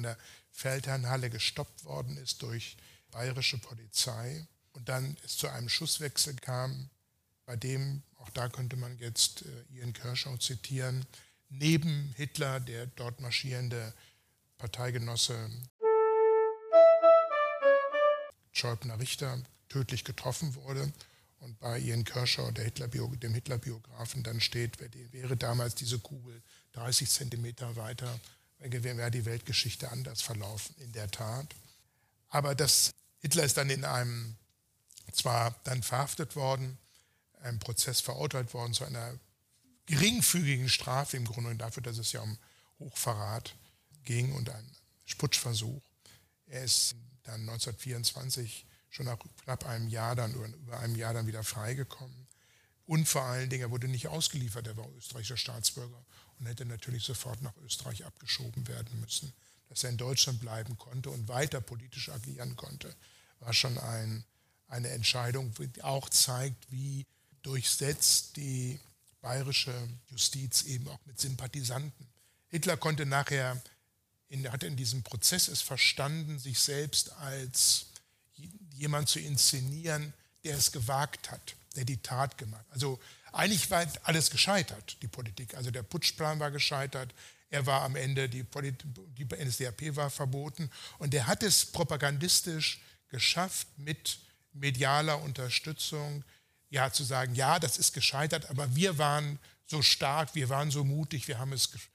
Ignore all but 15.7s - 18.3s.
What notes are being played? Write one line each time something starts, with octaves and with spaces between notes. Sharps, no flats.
A4
E5
E5
D5
C#5
D5